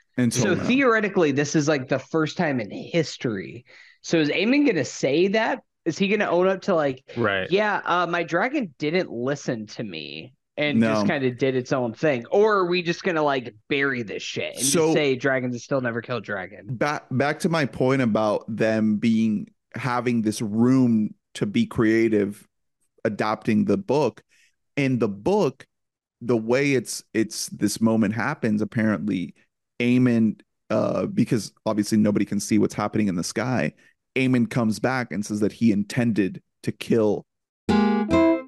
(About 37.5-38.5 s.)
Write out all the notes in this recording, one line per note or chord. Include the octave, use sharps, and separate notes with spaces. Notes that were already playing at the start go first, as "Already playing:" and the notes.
G#3 A#3 G4
C4 E4 C5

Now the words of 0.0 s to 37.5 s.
until so now. theoretically, this is like the first time in history. So is Aemond going to say that? Is he going to own up to like, Right. yeah, uh, my dragon didn't listen to me and No. just kind of did its own thing, or are we just going to like bury this shit and So- just say dragons have still never killed dragon? back back to my point about them being having this room to be creative adapting the book in the book the way it's it's this moment happens apparently Aemond uh because obviously nobody can see what's happening in the sky Aemond comes back and says that he intended to kill